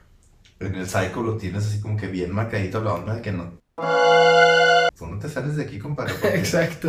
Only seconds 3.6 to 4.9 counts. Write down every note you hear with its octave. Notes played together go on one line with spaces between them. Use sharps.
E3 C#4 F5 F#6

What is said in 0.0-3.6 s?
en el Psycho lo tienes así como que bien marcadito la onda de que no,